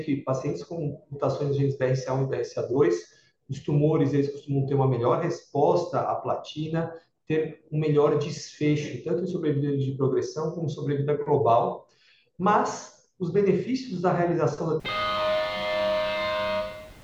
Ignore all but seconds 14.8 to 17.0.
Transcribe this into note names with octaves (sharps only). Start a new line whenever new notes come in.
C5 D#5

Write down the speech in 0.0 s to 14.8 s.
que pacientes com mutações de genes BRCA1 e BRCA2, os tumores, eles costumam ter uma melhor resposta à platina, ter um melhor desfecho, tanto em sobrevida de progressão como sobrevida global, mas os benefícios da realização da